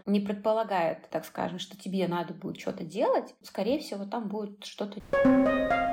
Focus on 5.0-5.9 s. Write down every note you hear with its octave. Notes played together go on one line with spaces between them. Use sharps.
C#5
C4
D#5
F5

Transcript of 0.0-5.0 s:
не предполагает, так скажем, что тебе надо будет что-то делать, скорее всего, там будет что-то